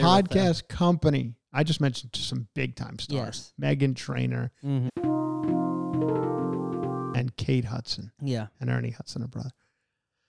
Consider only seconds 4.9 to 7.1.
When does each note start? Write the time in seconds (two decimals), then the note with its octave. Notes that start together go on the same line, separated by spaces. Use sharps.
4.97 F4
5.03 C3 D#4
5.43 D#4
5.48 F3 C4 F4
5.93 C3 D#4
6.01 A#4
6.08 A4
6.16 G4
6.23 F4
6.38 F3 C4
6.53 G4
6.73 F4
6.83 C3 G4